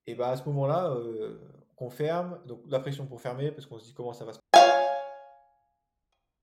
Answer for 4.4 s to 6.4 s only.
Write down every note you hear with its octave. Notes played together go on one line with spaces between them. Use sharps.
C#5 F5 G#5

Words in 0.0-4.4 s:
Et bah, à ce moment-là, euh, qu'on ferme, donc la pression pour fermer, parce qu'on se dit comment ça va se